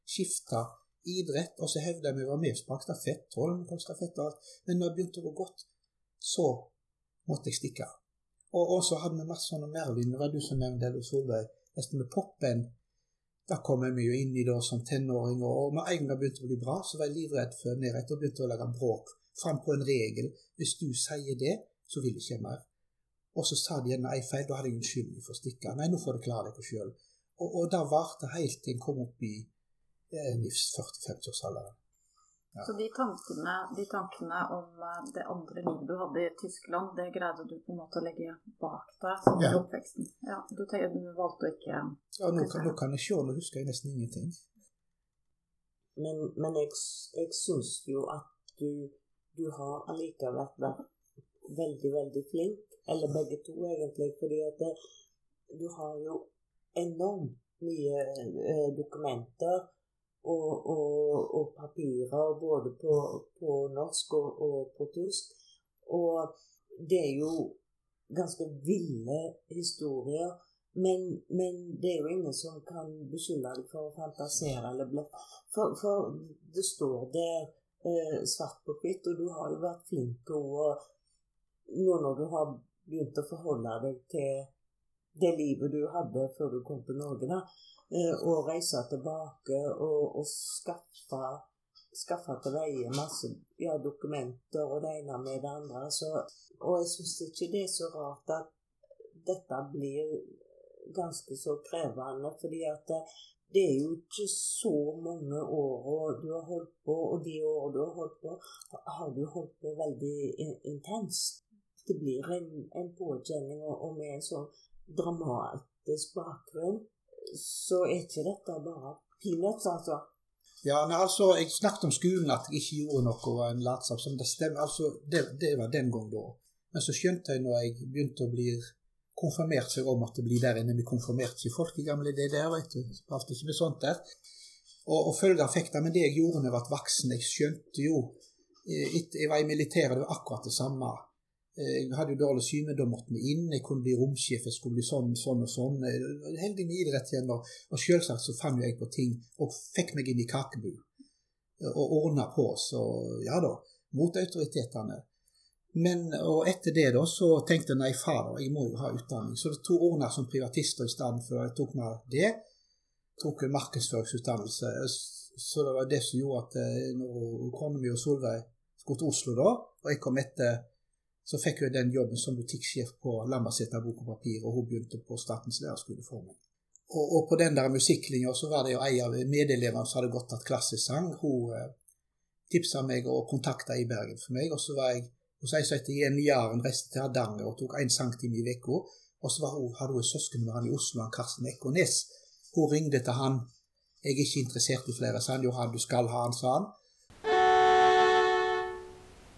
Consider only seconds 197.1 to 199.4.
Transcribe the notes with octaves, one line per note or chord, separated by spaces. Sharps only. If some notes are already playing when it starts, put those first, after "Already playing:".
F#4 A4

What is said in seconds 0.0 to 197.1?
Skifta idrett, og så hevda vi var med på stafett, Holmenkollstafett og alt. Men når det begynte å gå godt, så måtte jeg stikke. Og, og så hadde vi masse sånne Merlin, det var du som nevnte det, Solveig. Nesten med poppen. Da kom jeg jo inn i det som tenåringer, og, med en gang det begynte å bli bra, så var jeg livredd for nedrett og begynte å lage bråk. Fram på en regel. Hvis du sier det, så vil jeg ikke mer. Og så sa de gjerne ei feil, da hadde jeg unnskyldning for å stikke. Nei, nå får du klare deg sjøl. Og, og det varte helt til jeg kom opp i eh, 40-50-årsalderen. Ja. Så de tankene, de tankene om eh, det andre livet du hadde i Tyskland, det greide du på en måte å legge bak deg som Ja. oppveksten? Ja, du, tenker, du valgte å ikke Ja, nå, kan, nå kan jeg se, nå husker jeg nesten ingenting. Men, men jeg, jeg syns jo at du, du har allikevel vært veldig, veldig flink. Eller begge to, egentlig. Fordi at det, du har jo enormt mye eh, dokumenter og, og, og papirer både på, på norsk og, og på tysk. Og det er jo ganske ville historier. Men, men det er jo ingen som kan beskylde deg for å fantasere eller bløffe. For, for det står der eh, svart på hvitt, og du har jo vært flink til å Nå når du har begynt å forholde deg til det livet du hadde før du kom til Norge, da, eh, og reise tilbake og, og skaffe skaffe til veie masse ja, dokumenter og det ene med det andre. Så, og jeg syns ikke det er så rart at dette blir ganske så krevende, fordi at det, det er jo ikke så mange år du har holdt på, og de årene du har holdt på, har du holdt på veldig in intenst. Det blir en, en påkjenning, og, og med en sånn dramatisk bakgrunn, så er ikke dette bare peanuts, altså. Ja, nei, altså, Jeg snakket om skolen at jeg ikke gjorde noe og en latskap. som Det stemmer, altså, det, det var den gang da. Men så skjønte jeg når jeg begynte å bli konfirmert seg om at det blir der inne. Vi konfirmerte ikke folk i gamle DDR, vet du. Alt ikke med sånt der. Og, og følger fikk det. Men det jeg gjorde da jeg ble voksen, jeg skjønte jo eh, etter Jeg var i militæret, det var akkurat det samme. Eh, Jeg hadde jo dårlig syn, men da måtte vi inn. Jeg kunne bli romsjef, jeg skulle bli sånn, sånn og sånn. Eh, Heldig med idrett igjen. Og, og selvsagt så fant jeg på ting, og fikk meg inn i kakebu. eh, Og ordna på, så ja da. Mot autoritetene. Men og etter det da, så tenkte jeg nei, fader, jeg må jo ha utdanning. Så det to ordna som privatister i stedet for jeg tok meg det. Tok en markedsføringsutdannelse. Så det var det som gjorde at eh, når kona mi og Solveig skulle til Oslo da, og jeg kom etter så fikk hun den jobben som butikksjef på Lambertseter Bok og Papir, og hun begynte på Statens lærerskole for meg. Og, og på den der musikklinja så var det jo ei av medelevene som hadde gått tatt klassesang. Hun eh, tipsa meg og kontakta i Bergen for meg, og så var jeg hos ei som het Jenny Jaren, reiste til Hardanger og tok én sangtime i uka. Og så hun, hadde hun en søsken med han i Oslo, han Karsten Ekornes. Hun ringte til han. 'Jeg er ikke interessert i flere', sa han. 'Johan, du skal ha han', sa han.